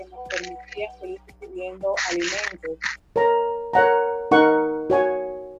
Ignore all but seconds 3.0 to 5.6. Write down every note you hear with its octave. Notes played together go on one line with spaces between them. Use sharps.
A#4 C#5 A#5
A#4 C#5 F#5 A#5
D#4 A#4 F#5 C#6
F#4 C#5 G#5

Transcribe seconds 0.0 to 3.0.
nos permitía seguir recibiendo alimentos